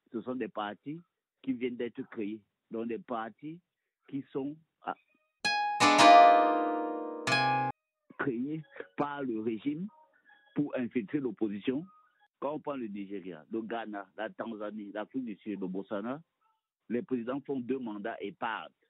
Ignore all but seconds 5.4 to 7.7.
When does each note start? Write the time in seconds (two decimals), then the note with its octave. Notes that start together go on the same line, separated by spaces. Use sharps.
5.45 G#5
5.80 G#3 B3 D4 A4 D5
5.98 A#3 D#4 F4 B4 D5
7.27 C3 G#5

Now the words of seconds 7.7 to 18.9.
créés par le régime pour infiltrer l'opposition quand on prend le Nigeria, le Ghana, la Tanzanie, l'Afrique du Sud, le Botswana, les présidents font deux mandats et partent.